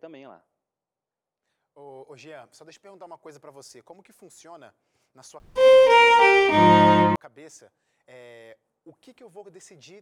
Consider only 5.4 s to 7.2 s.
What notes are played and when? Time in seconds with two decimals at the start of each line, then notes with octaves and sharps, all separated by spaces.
5.57 C5
5.89 A#4
6.21 G4
6.52 G#2 F3 D#4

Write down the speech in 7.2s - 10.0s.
cabeça é, o que, que eu vou decidir